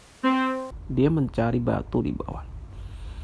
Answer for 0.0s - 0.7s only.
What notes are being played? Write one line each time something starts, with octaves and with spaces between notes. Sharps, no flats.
C4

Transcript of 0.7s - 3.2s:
dia mencari batu di bawah.